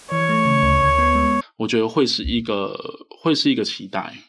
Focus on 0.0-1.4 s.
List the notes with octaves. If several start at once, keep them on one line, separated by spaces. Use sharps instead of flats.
E3 C#5
A3
C#3
D2
D2
B3
G#3